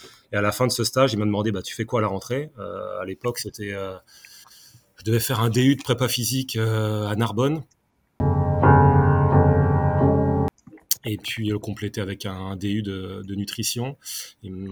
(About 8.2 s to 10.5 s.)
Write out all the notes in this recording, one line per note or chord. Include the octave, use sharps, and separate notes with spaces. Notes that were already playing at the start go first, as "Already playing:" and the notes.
Already playing: G1 F2 C#3
G1 F2 C#3
G1 F2 C#3
F1 F2 C#3 G#3 C#4